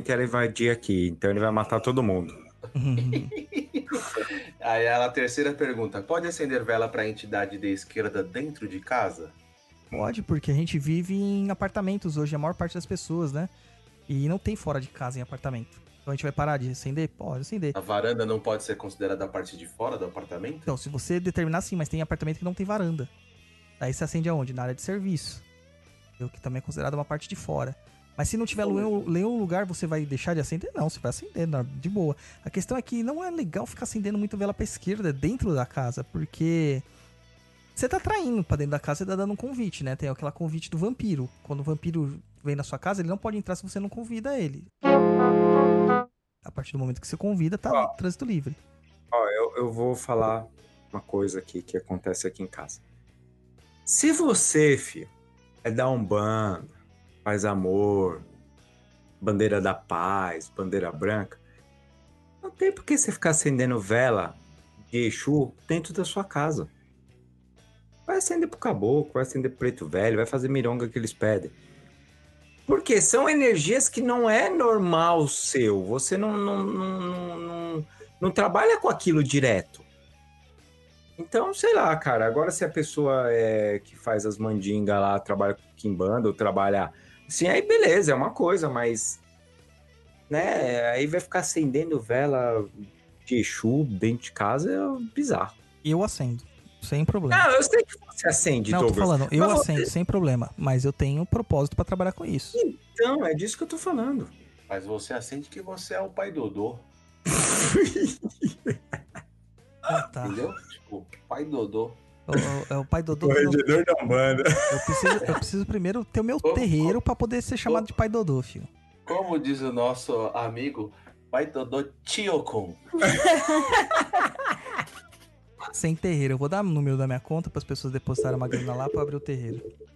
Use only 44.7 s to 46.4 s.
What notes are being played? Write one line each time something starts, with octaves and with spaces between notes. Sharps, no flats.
G#2 F3 G#3 C#4
B3
C#4
B3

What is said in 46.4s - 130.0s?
A partir do momento que você convida, tá Ó. trânsito livre. Ó, eu, eu vou falar uma coisa aqui que acontece aqui em casa. Se você, filho, é dar um bando, faz amor, bandeira da paz, bandeira branca, não tem por que você ficar acendendo vela de Exu dentro da sua casa. Vai acender pro caboclo, vai acender pro preto velho, vai fazer mironga que eles pedem. Porque são energias que não é normal seu. Você não, não, não, não, não trabalha com aquilo direto. Então, sei lá, cara. Agora, se a pessoa é, que faz as mandingas lá trabalha com Kimbanda ou trabalha. Assim, aí beleza, é uma coisa, mas. Né? Aí vai ficar acendendo vela de Exu dentro de casa é bizarro. E eu acendo, sem problema. Não, eu sei que você acende, Não, eu tô Douglas. falando, eu Mas você- acendo sem problema, mas eu tenho um propósito pra trabalhar com isso. Então, é disso que eu tô falando. Mas você acende que você é o pai Dodô, Ah, tá. entendeu? Tipo, pai Dodô. O- o- É o pai Dodô. não- da Umbanda. Eu preciso, eu preciso primeiro ter o meu Ô, terreiro pra poder ser chamado de pai Dodô, filho. Como diz o nosso amigo, pai Dodô Tiokon. Sem terreiro. Eu vou dar o número da minha conta para as pessoas depositarem uma grana lá pra abrir o terreiro.